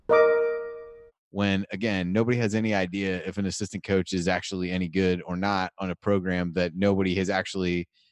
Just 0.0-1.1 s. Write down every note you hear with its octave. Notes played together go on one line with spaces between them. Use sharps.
A#4 D#5 D6